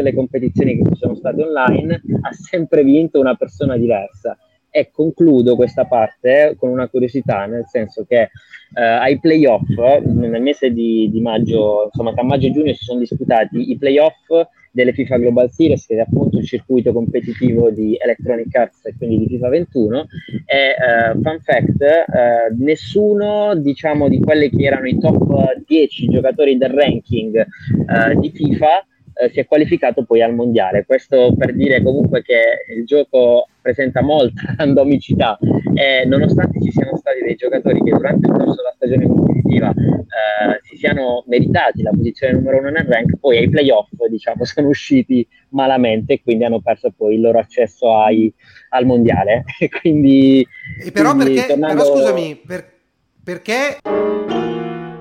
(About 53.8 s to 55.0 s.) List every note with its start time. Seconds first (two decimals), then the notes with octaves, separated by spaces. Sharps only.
53.85 G3 A3 D4 D#4 G#4
54.28 E3 A#3 F4 F#4 F7 G7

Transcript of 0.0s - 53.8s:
le competizioni che ci sono state online ha sempre vinto una persona diversa. E concludo questa parte con una curiosità, nel senso che eh, ai playoff, nel mese di, di maggio, insomma tra maggio e giugno si sono disputati i playoff delle FIFA Global Series, che è appunto il circuito competitivo di Electronic Arts e quindi di FIFA 21. E uh, fun fact: uh, nessuno diciamo di quelli che erano i top 10 giocatori del ranking uh, di FIFA eh, si è qualificato poi al mondiale. Questo per dire comunque che il gioco presenta molta randomicità e nonostante ci siano stati dei giocatori che durante il corso della stagione competitiva eh, si siano meritati la posizione numero uno nel rank, poi ai playoff diciamo sono usciti malamente e quindi hanno perso poi il loro accesso ai, al mondiale. quindi, e però, quindi, perché, tornando... però scusami, per, perché